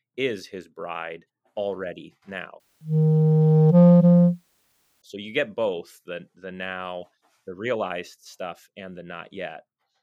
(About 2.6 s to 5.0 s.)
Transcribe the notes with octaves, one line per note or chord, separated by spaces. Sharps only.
D#3
F3
F3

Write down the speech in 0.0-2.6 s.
is his bride already now.